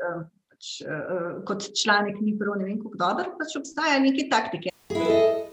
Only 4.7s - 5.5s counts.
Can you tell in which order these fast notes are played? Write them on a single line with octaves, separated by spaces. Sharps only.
G#4 E4 B4 A4 D#5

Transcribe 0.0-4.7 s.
Um, pač, uh, kot članek ni prav, ne vem, kako dobro, pač obstaja neke taktike.